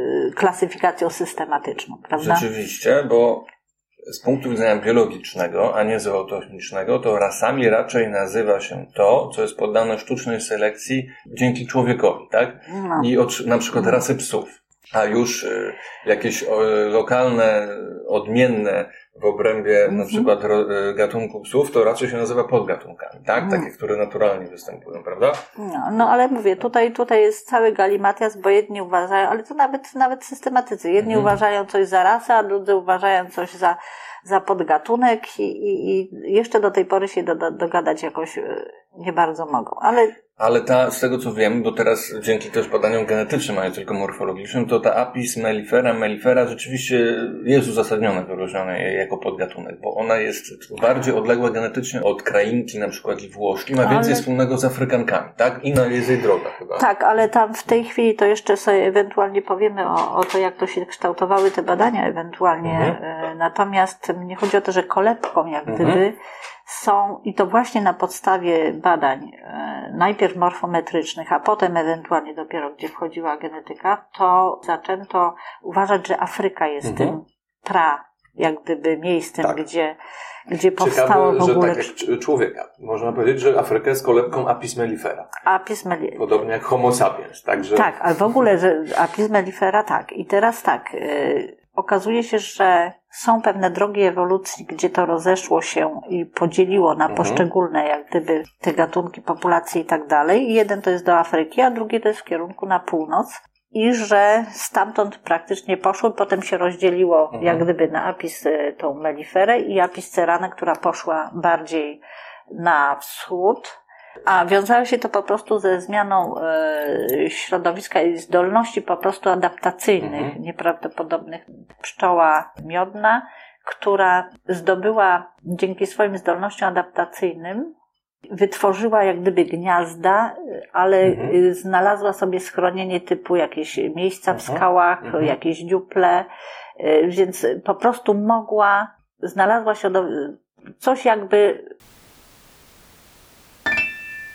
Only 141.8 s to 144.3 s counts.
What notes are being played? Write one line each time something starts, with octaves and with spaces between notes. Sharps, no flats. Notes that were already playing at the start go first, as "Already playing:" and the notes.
A6
D7
E7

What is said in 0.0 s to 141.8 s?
klasyfikacją systematyczną, prawda? Rzeczywiście, bo z punktu widzenia biologicznego, a nie zootechnicznego, to rasami raczej nazywa się to, co jest poddane sztucznej selekcji dzięki człowiekowi, tak? No. I od, na przykład rasy psów. A już y, jakieś y, lokalne, odmienne w obrębie na Mhm. przykład y, gatunku psów, to raczej się nazywa podgatunkami, tak? Mhm. Takie, które naturalnie występują, prawda? No, no ale mówię, tutaj, tutaj jest cały galimatias, bo jedni uważają, ale to nawet, nawet systematycy. Jedni Mhm. uważają coś za rasę, a drudzy uważają coś za, za podgatunek i, i, i jeszcze do tej pory się do, do, dogadać jakoś e, nie bardzo mogą. Ale Ale ta, z tego co wiem, bo teraz dzięki też badaniom genetycznym, a nie tylko morfologicznym, to ta apis mellifera, mellifera rzeczywiście jest uzasadnione wyróżnione jako podgatunek, bo ona jest bardziej odległa genetycznie od krainki, na przykład i włoszki, ma Ale- więcej wspólnego z Afrykankami, tak? Inna jest jej droga chyba. tak, ale tam w tej chwili to jeszcze sobie ewentualnie powiemy o, o to, jak to się kształtowały te badania ewentualnie. Mhm. E, Natomiast mnie chodzi o to, że kolebką jak Mhm. gdyby są, i to właśnie na podstawie badań, e, najpierw morfometrycznych, a potem ewentualnie dopiero gdzie wchodziła genetyka, to zaczęto uważać, że Afryka jest Mhm. tym pra, jak gdyby miejscem, Tak. gdzie, gdzie powstało w ogóle tak jak człowieka. Można powiedzieć, że Afryka jest kolebką apis mellifera. apis melli- Podobnie jak homo sapiens, także... Tak, ale w ogóle, że apis mellifera tak. I teraz tak, yy, okazuje się, że są pewne drogi ewolucji, gdzie to rozeszło się i podzieliło na Mhm. poszczególne, jak gdyby, te gatunki, populacje i tak dalej. Jeden to jest do Afryki, a drugi to jest w kierunku na północ. I że stamtąd praktycznie poszły, potem się rozdzieliło, Mhm. jak gdyby, na apis y, tą meliferę i apis ceranę, która poszła bardziej na wschód, a wiązało się to po prostu ze zmianą e, środowiska i zdolności po prostu adaptacyjnych, Mhm. nieprawdopodobnych. Pszczoła miodna, która zdobyła dzięki swoim zdolnościom adaptacyjnym, wytworzyła jak gdyby gniazda, ale Mhm. y, znalazła sobie schronienie typu jakieś miejsca w Mhm. skałach, Mhm. jakieś dziuple, y, więc po prostu mogła, znalazła się do, coś jakby